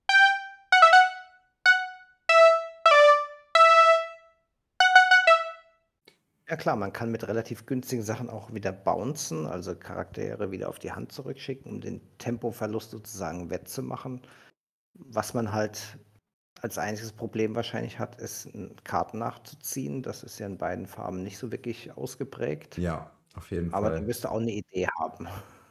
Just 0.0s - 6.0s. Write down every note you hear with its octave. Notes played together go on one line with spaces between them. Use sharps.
G5
F#5
E5
F#5
F#5
E5
E5
D5
E5
F#5
F#5
F#5
E5